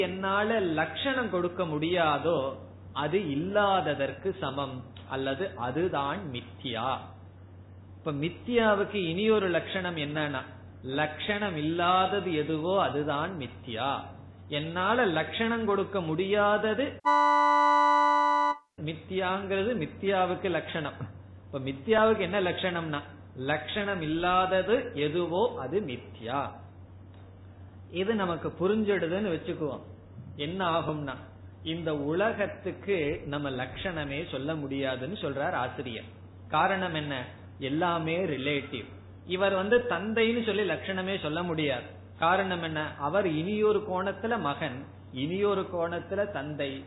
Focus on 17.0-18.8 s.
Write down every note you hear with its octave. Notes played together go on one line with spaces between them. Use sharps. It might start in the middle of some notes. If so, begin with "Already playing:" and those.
D4 B5